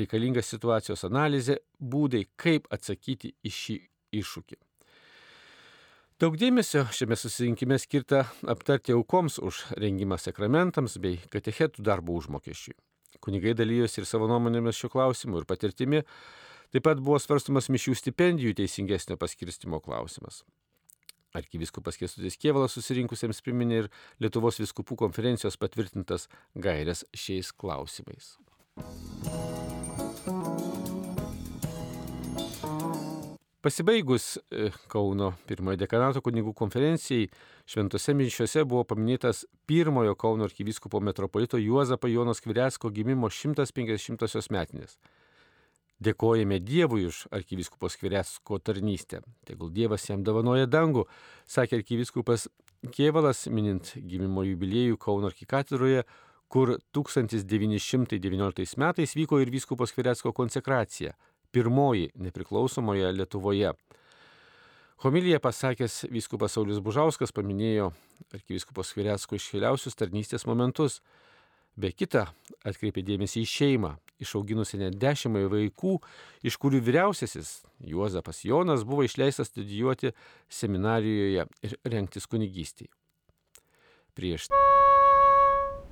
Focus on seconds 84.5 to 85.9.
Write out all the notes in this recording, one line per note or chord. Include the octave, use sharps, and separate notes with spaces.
C#5